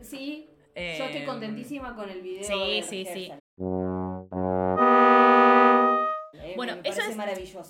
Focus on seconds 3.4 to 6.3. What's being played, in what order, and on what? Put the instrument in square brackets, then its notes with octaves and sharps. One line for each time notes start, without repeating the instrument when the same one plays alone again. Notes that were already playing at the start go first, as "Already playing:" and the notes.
[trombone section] F#2
F#2
[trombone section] A#3 B3 G4 [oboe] D#5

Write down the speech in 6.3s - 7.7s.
Eh, Bueno, me eso es maravilloso.